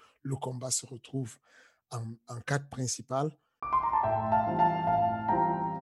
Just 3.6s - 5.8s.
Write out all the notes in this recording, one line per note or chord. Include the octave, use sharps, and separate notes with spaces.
D6
C6
A#5
A5
A2 E5 G5
F5 A5
E3 G3 C4 F4
F5 A5
A2 F5 A5
E3 G3 C4 F4 G5 A#5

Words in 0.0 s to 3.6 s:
le combat se retrouve en, cadre principal.